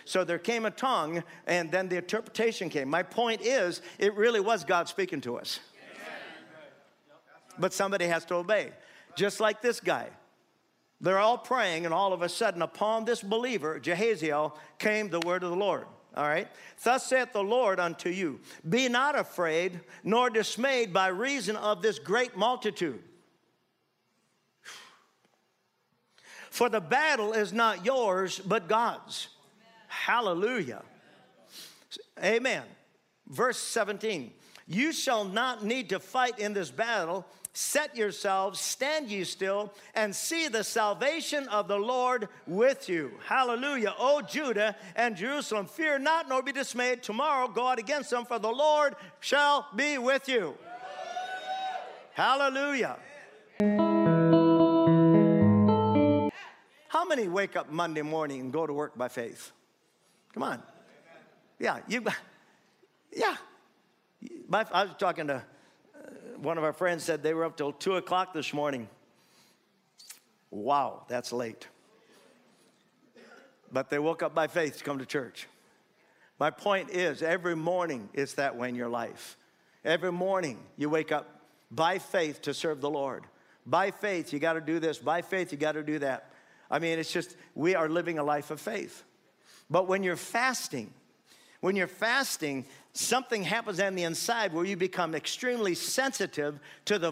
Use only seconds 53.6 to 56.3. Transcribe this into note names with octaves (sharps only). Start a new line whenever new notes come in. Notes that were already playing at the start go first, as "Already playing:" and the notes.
Already playing: G#3
E4
E3
E4
E4
E3
G#3
G#2
A4
D4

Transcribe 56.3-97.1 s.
How many wake up Monday morning and go to work by faith? Come on. Yeah, you, yeah. I was talking to uh, one of our friends said they were up till two o'clock this morning. Wow, that's late. But they woke up by faith to come to church. My point is, every morning it's that way in your life. Every morning you wake up by faith to serve the Lord. By faith, you got to do this. By faith, you got to do that. I mean, it's just, we are living a life of faith. But when you're fasting, when you're fasting, something happens on the inside where you become extremely sensitive to the